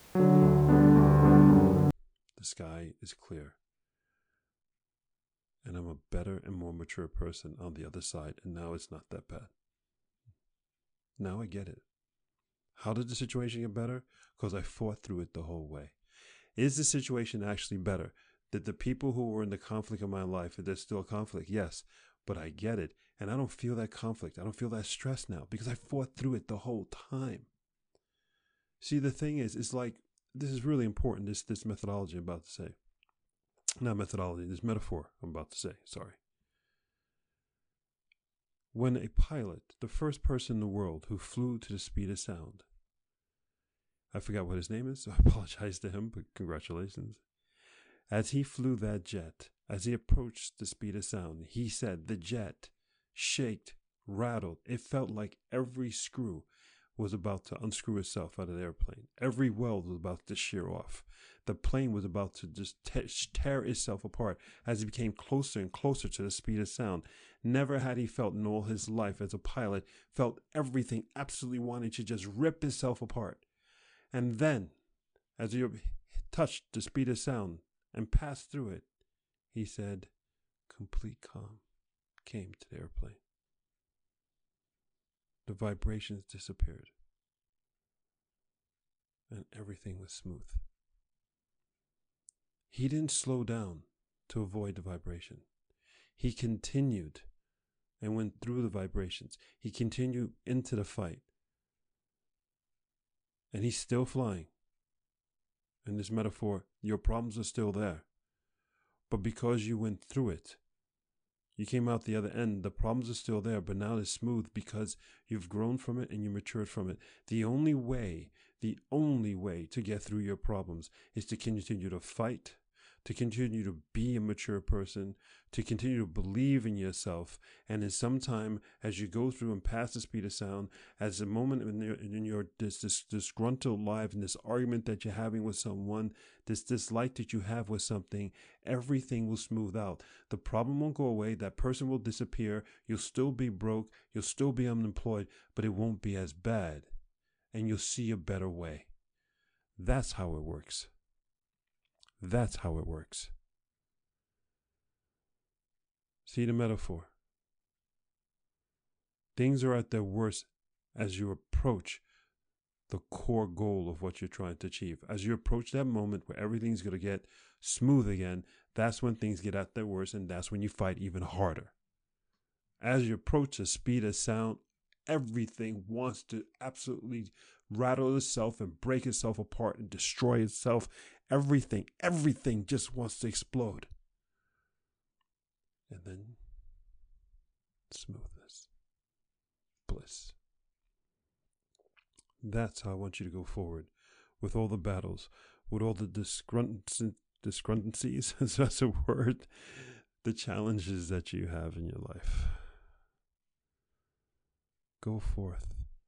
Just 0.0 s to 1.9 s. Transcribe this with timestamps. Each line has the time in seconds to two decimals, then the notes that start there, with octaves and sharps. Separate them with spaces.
0.15 D3 F#3
0.42 D2
0.69 D3 G3 B3 D4
0.95 D2
1.22 D3 G3 B3 D4
1.49 F#2
1.76 D3